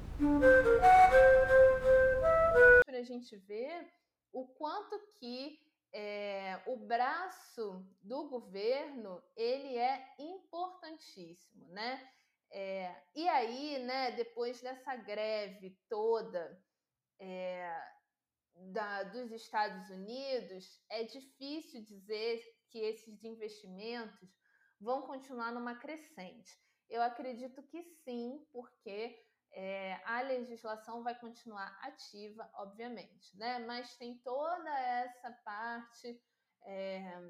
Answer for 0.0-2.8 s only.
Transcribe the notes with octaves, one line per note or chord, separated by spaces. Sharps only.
D4
C5
A#4
F#5
C5
C5
C5
E5
B4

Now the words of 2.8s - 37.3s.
para a gente ver o quanto que é, o braço do governo ele é importantíssimo, né? É, e aí, né, depois dessa greve toda é, da, dos Estados Unidos, é difícil dizer que esses investimentos vão continuar numa crescente. Eu acredito que sim, porque é, a legislação vai continuar ativa, obviamente, né? Mas tem toda essa parte, é,